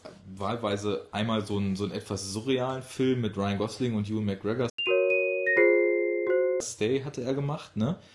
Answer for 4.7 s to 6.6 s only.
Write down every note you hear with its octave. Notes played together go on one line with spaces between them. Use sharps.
F7
F#4 A#4 C#5 D#7
D#7
A#6
F4 G#4 C5 C7
F#4 C5